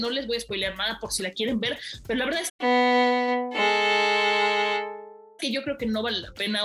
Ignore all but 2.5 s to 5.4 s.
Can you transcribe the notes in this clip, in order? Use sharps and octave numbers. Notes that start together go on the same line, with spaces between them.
B3
G#3 A4